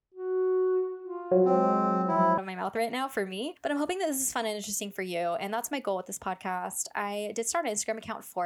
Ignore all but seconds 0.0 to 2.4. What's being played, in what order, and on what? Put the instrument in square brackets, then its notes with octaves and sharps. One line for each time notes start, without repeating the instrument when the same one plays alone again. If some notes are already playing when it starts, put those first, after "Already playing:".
[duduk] F#4
F4
[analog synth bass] F#3
[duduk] G#3 [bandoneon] C4
[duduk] F3 [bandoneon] E4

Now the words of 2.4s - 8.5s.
of my mouth right now for me. But I'm hoping that this is fun and interesting for you. And that's my goal with this podcast. I did start an Instagram account for